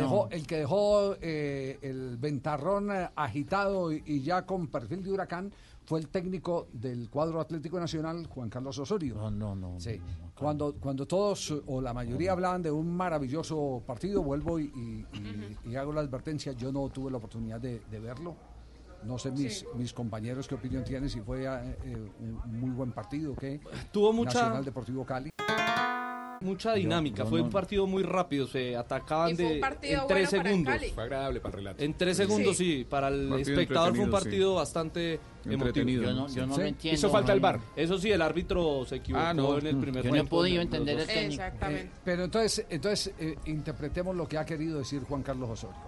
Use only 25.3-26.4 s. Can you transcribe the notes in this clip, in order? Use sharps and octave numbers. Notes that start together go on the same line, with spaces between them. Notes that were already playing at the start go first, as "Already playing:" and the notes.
G#4
A3
F4
A#3
B3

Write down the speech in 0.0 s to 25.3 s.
dejó, el que dejó eh, el ventarrón eh, agitado y, y ya con perfil de huracán fue el técnico del cuadro Atlético Nacional, Juan Carlos Osorio. No, no, no. Sí. Cuando, cuando todos o la mayoría hablaban de un maravilloso partido, vuelvo y, y- y- y hago la advertencia, yo no tuve la oportunidad de, de verlo. No sé mis, mis compañeros qué opinión tienen, si fue eh, eh, un muy buen partido o qué. Tuvo mucha, Nacional Deportivo Cali.